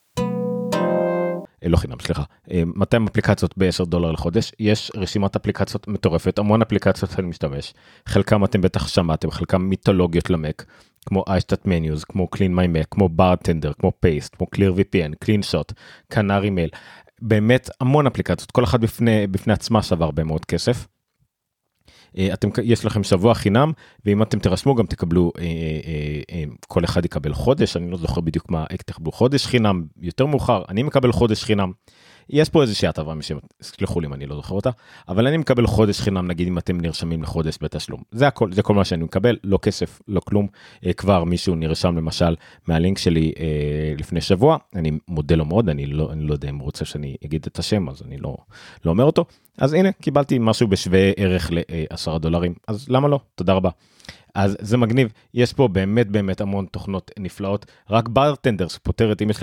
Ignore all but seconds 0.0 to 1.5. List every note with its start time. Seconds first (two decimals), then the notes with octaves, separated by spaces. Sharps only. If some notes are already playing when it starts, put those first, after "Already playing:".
0.17 C3 F#3 A3 B3
0.72 F3 G3 C4 D#4 C5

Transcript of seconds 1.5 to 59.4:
אה, לא חינם סליחה 200 אה, אפליקציות ב-10 דולר לחודש יש רשימת אפליקציות מטורפת המון אפליקציות שאני משתמש חלקם אתם בטח שמעתם חלקם מיתולוגיות למק כמו אייסטאט מניוז כמו קלין מי מק כמו ברטנדר כמו פייסט כמו קליר vpn קלין שוט קנארי מייל באמת המון אפליקציות כל אחד בפני בפני עצמה שווה הרבה מאוד כסף. אה, אתם יש לכם שבוע חינם ואם אתם תרשמו גם תקבלו אה, אה, כל אחד יקבל חודש אני לא זוכר בדיוק מה תקבלו חודש חינם יותר מאוחר אני מקבל חודש חינם. יש פה איזושהי הטבה משם, סלחו לי אם אני לא זוכר אותה, אבל אני מקבל חודש חינם נגיד אם אתם נרשמים לחודש בתשלום. זה הכל, זה כל מה שאני מקבל, לא כסף, לא כלום. אה, כבר מישהו נרשם למשל מהלינק שלי אה, לפני שבוע, אני מודה לו מאוד, אני לא, אני לא יודע אם הוא רוצה שאני אגיד את השם, אז אני לא, לא אומר אותו. אז הנה, קיבלתי משהו בשווה ערך לעשרה דולרים, אז למה לא? תודה רבה. אז זה מגניב, יש פה באמת באמת המון תוכנות נפלאות, רק Bartender שפותרת, אם יש